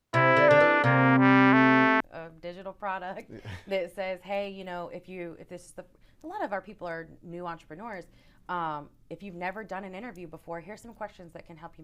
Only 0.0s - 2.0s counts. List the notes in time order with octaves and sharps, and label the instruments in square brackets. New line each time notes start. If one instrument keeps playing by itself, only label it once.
[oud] C3 [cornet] E4
[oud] D3
[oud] D3 [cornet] D4
[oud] E3
[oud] C3 [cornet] A#3
[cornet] G3
A3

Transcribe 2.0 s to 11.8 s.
a digital product that says, hey, you know, if you if this is the a lot of our people are new entrepreneurs. Um, if you've never done an interview before, here's some questions that can help you